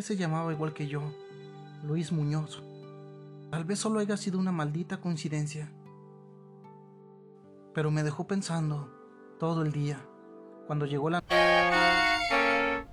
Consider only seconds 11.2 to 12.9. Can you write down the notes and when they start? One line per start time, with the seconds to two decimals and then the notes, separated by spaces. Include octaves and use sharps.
11.31 F3 C#5 D#5 G5 G#5
11.72 D#4 F#4 F5 C#7
12.31 A#3 C#4 A4 G5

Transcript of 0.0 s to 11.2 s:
se llamaba igual que yo, Luis Muñoz. Tal vez solo haya sido una maldita coincidencia. Pero me dejó pensando todo el día. Cuando llegó la